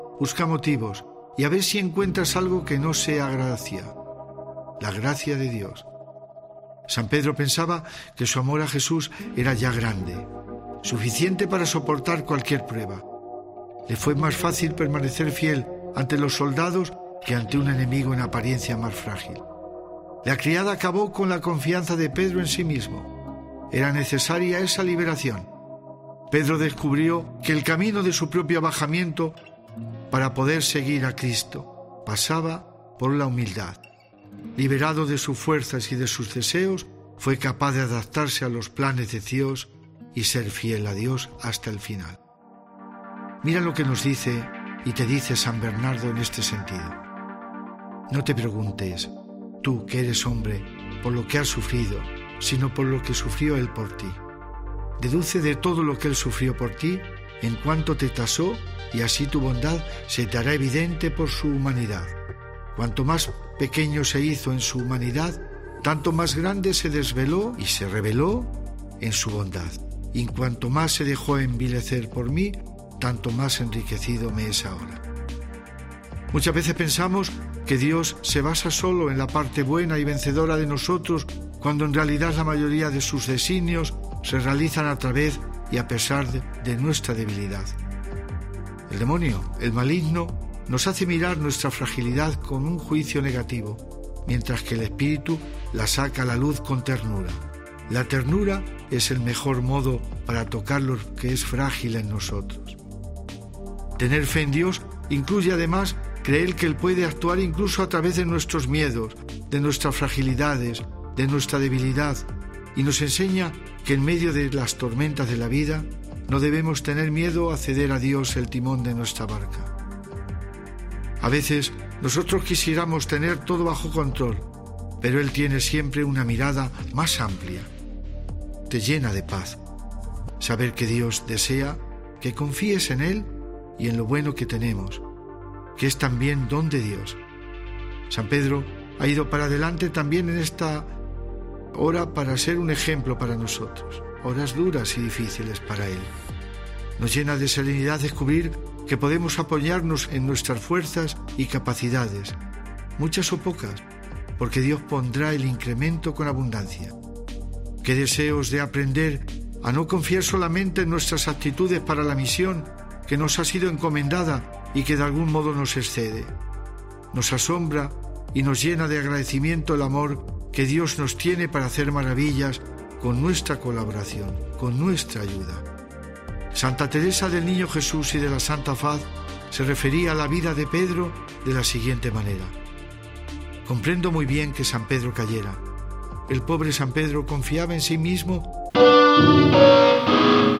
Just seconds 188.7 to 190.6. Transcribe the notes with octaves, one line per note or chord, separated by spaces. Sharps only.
D4 B4 F#5
F#2 A#2 D#3
B3 D4 C#5 A#5
A2 B3 D#4 G#4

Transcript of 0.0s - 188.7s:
busca motivos y a ver si encuentras algo que no sea gracia, la gracia de Dios. San Pedro pensaba que su amor a Jesús era ya grande, suficiente para soportar cualquier prueba. Le fue más fácil permanecer fiel ante los soldados que ante un enemigo en apariencia más frágil. La criada acabó con la confianza de Pedro en sí mismo. Era necesaria esa liberación. Pedro descubrió que el camino de su propio abajamiento para poder seguir a Cristo pasaba por la humildad. Liberado de sus fuerzas y de sus deseos, fue capaz de adaptarse a los planes de Dios y ser fiel a Dios hasta el final. Mira lo que nos dice y te dice San Bernardo en este sentido. No te preguntes, tú que eres hombre, por lo que has sufrido, sino por lo que sufrió Él por ti. Deduce de todo lo que Él sufrió por ti en cuanto te tasó y así tu bondad se te hará evidente por su humanidad. Cuanto más pequeño se hizo en su humanidad, tanto más grande se desveló y se reveló en su bondad. Y cuanto más se dejó envilecer por mí, tanto más enriquecido me es ahora. Muchas veces pensamos que Dios se basa solo en la parte buena y vencedora de nosotros, cuando en realidad la mayoría de sus designios se realizan a través y a pesar de, nuestra debilidad. El demonio, el maligno, nos hace mirar nuestra fragilidad con un juicio negativo, mientras que el Espíritu la saca a la luz con ternura. La ternura es el mejor modo para tocar lo que es frágil en nosotros. Tener fe en Dios incluye además creer que Él puede actuar incluso a través de nuestros miedos, de nuestras fragilidades, de nuestra debilidad, y nos enseña que en medio de las tormentas de la vida no debemos tener miedo a ceder a Dios el timón de nuestra barca. A veces nosotros quisiéramos tener todo bajo control, pero Él tiene siempre una mirada más amplia. Te llena de paz. Saber que Dios desea que confíes en Él y en lo bueno que tenemos, que es también don de Dios. San Pedro ha ido para adelante también en esta hora para ser un ejemplo para nosotros, horas duras y difíciles para Él. Nos llena de serenidad descubrir que podemos apoyarnos en nuestras fuerzas y capacidades, muchas o pocas, porque Dios pondrá el incremento con abundancia. Qué deseos de aprender a no confiar solamente en nuestras actitudes para la misión que nos ha sido encomendada y que de algún modo nos excede. Nos asombra y nos llena de agradecimiento el amor que Dios nos tiene para hacer maravillas con nuestra colaboración, con nuestra ayuda. Santa Teresa del Niño Jesús y de la Santa Faz se refería a la vida de Pedro de la siguiente manera. Comprendo muy bien que San Pedro cayera. El pobre San Pedro confiaba en sí mismo